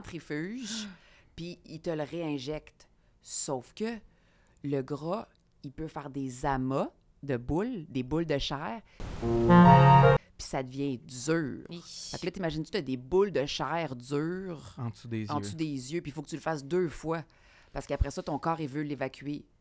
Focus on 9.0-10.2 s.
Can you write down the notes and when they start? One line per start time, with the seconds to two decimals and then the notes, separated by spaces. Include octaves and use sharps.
9.22 A#2
9.49 F3
9.65 C#3 A#5
10.03 A#4 C5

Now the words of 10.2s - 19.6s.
puis ça devient dur. Fait que là, t'imagines-tu, t'as des boules de chair dures en dessous des en yeux. dessous des yeux, puis il faut que tu le fasses deux fois. Parce qu'après ça, ton corps, il veut l'évacuer.